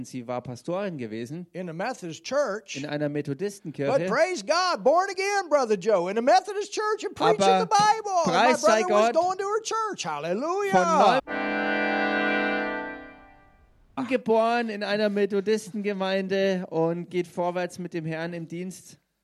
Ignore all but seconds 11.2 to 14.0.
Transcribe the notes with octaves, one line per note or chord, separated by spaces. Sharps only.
D3 E3 G#3 C4 D4 G4